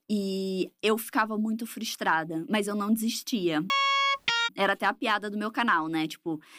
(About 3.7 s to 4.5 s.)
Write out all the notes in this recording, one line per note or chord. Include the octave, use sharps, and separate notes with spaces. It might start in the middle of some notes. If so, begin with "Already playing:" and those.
Already playing: C#5
A#4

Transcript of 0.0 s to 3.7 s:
E eu ficava muito frustrada, mas eu não desistia.